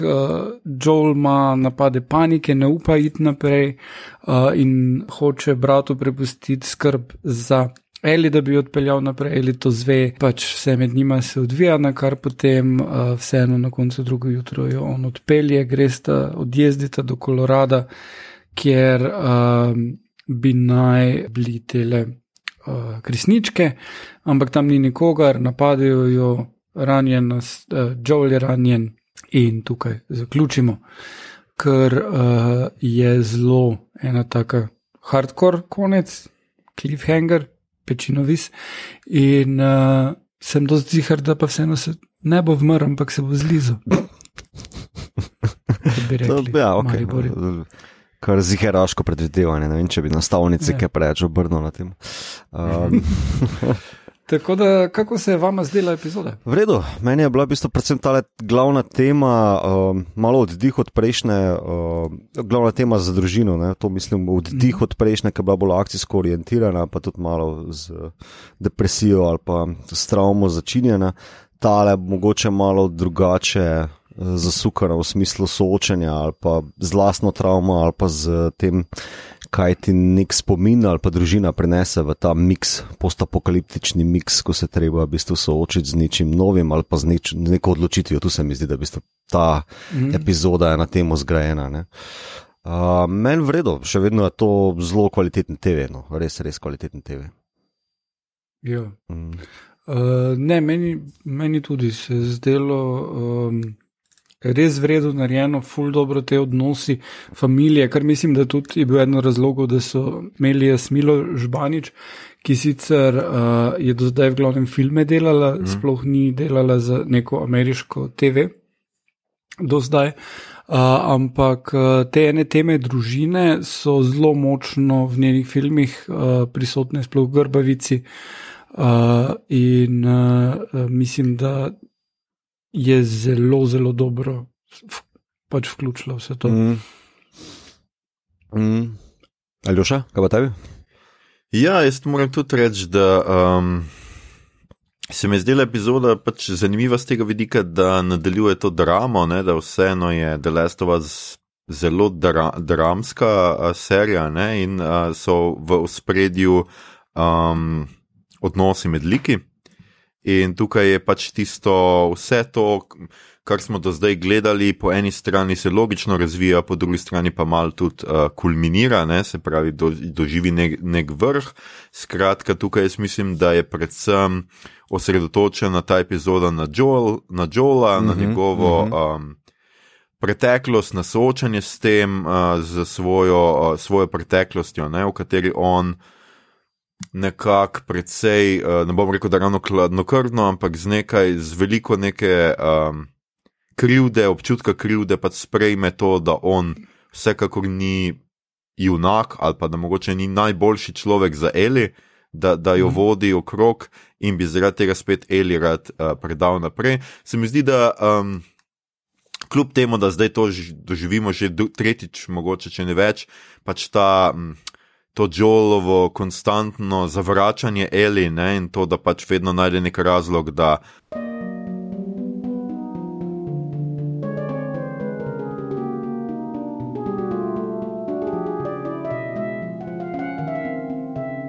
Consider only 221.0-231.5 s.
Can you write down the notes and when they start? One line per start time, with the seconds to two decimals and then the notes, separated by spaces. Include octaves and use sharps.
221.12 D#5
221.15 A#3 D5
221.41 F#3
221.67 F#3
221.92 G3
222.18 B3
222.44 B3
222.69 D#4
222.95 F3
223.21 F3
223.47 D3
223.73 D3
223.98 D3
224.23 G#3 C#5
224.37 D5
224.49 C4 C#5
224.74 E3 C5
225.00 G#3 B4
225.20 A#4
225.26 C#3
225.39 G#4
225.51 C#3
225.58 G4
225.71 G4
225.77 A#3 F#4
226.03 A#3
226.29 D#4
226.54 D4
226.80 B2
226.95 G#4
227.06 G3 G4
227.18 F#4
227.31 A3 F4
227.56 A3
227.82 A3
228.08 D4 F#4
228.22 G#4
228.27 G4
228.33 F3
228.46 G#4
228.60 C#3
228.65 D5
228.85 E4 D5
229.05 E5
229.10 B2 D#5
229.36 G#3 E5
229.62 F3
229.81 F#5
229.87 F3
230.00 F5
230.14 C#4 F5
230.19 F#5
230.38 D#3 F5
230.48 E5
230.55 F5
230.65 C4
230.90 C4
231.16 C#3 E5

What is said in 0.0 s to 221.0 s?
Uh, Joel ima napade panike, ne upa iti naprej uh, in hoče bratu prepustiti skrb za Eli, da bi odpeljal naprej, ali to zve, pač vse med njima se odvija, na kar potem uh, vseeno na koncu drugo jutro jo on odpelje, gresta odjezdita do Kolorada, kjer uh, bi naj bili tele uh, kresničke, ampak tam ni nikogar, napadajo jo, ranjen, uh, Joel je ranjen in tukaj zaključimo, ker uh, je zelo ena taka hardcore konec, cliffhanger pečinovis. In uh, sem dosti zihar, da pa vseeno se ne bo vmrl, ampak se bo zlizel. Ja, okay. Kar ziharaško predvidevanje, ne vem, če bi nastavnice ja. kaj preveč obrnil na tem. Um. Tako da, kako se je vama zdela epizoda? V redu, meni je bila v bistvu predvsem ta glavna tema, uh, malo oddih od prejšnje, uh, glavna tema za družino. Ne? To mislim, oddih mm. od prejšnje, ki je bila bolj akcijsko orientirana, pa tudi malo z depresijo ali pa s travmo začinjena. Ta je mogoče malo drugače. Zasukana v smislu soočanja ali pa z vlastno travmo ali pa z tem kaj ti nek spomin ali pa družina prenese v ta miks, postapokaliptični miks, ko se treba v bistvu soočiti z nečim novim ali pa z neč, neko odločitvijo. Tu se mi zdi, da je ta mm. epizoda na temo zgrajena. Uh, Meni vredno, še vedno je to zelo kvaliteten TV, no, res, res kvaliteten TV. Ja. Mm. Uh, ne, meni, meni tudi se je zdelo. Um, res vredno narejeno, ful dobro te odnosi, družine, kar mislim, da tudi je bil eden razlogov, da so imeli Jasmilo Žbanič, ki sicer uh, je do zdaj v glavnem filme delala, mm. sploh ni delala za neko ameriško TV. Do zdaj, uh, ampak te ene teme družine so zelo močno v njenih filmih uh, prisotne, sploh v Grbavici. Uh, in uh, mislim, da je zelo, zelo dobro pač vključilo vse to. Mm. Mm. Ali še, kaj pa tebi? Ja, jaz moram tudi reči, da um, se mi je zdela epizoda pač zanimiva z tega vidika, da nadaljuje to dramo, ne, da vseeno je The Last of Us zelo dra dramska uh, serija ne, in uh, so v spredju um, odnosi med liki. In tukaj je pač tisto, vse to, kar smo do zdaj gledali, po eni strani se logično razvija, po drugi strani pa mal tudi uh, kulminira, ne? se pravi, do, doživi nek, nek vrh. Skratka, tukaj jaz mislim, da je predvsem osredotočena ta epizoda na, Joel, na Joela, mm -hmm, na mhm, njegovo. Mm -hmm. um, Preteklost, na soočanje s tem, uh, z svojo, uh, svojo preteklostjo, ne, v kateri on uh, nekako precej, uh, ne bom rekel, da ravno hladnokrvno, ampak z nekaj, z veliko neke um, krivde, občutka krivde, pa sprejme to, da on vsekakor ni junak ali pa da mogoče ni najboljši človek za Eli. Da, da jo mhm. vodi okrog in bi zaradi tega spet Eli rad uh, predal naprej. Se mi zdi, da um, kljub temu, da zdaj to doživimo že tretjič, mogoče če ne več, pač ta um, to Joelovo konstantno zavračanje Eli ne, in to, da pač vedno najde nek razlog, da,